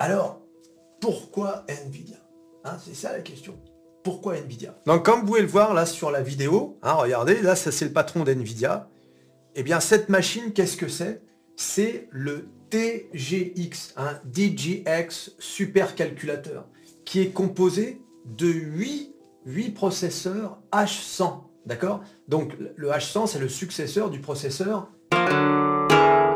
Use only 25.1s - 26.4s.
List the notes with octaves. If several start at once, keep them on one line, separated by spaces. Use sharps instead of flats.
F3 A#3 A#4
D3 F#3
E2 D3 E3 G#4 A#4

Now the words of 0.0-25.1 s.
alors, pourquoi Nvidia Hein, c'est ça la question. Pourquoi Nvidia? Donc comme vous pouvez le voir là sur la vidéo, hein, regardez, là ça c'est le patron d'Nvidia. Eh bien cette machine, qu'est-ce que c'est? C'est le TGX, un DGX supercalculateur, qui est composé de 8, 8 processeurs H100. D'accord? Donc le H100 c'est le successeur du processeur